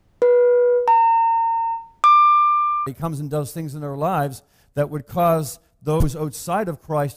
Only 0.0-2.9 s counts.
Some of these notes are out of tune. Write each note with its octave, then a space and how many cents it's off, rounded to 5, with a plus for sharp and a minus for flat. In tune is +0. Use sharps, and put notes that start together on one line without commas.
B4 -20
A#5 -35
D6 +20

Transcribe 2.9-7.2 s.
He comes and does things in their lives that would cause those outside of Christ